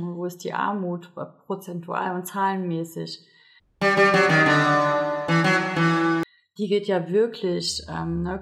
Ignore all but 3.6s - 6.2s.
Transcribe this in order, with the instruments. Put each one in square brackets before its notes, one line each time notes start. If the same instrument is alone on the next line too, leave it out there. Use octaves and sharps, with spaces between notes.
[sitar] G3
G3
F#3
D#3
D3
E3
F#3
E3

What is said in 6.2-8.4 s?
die geht ja wirklich ähm, ne,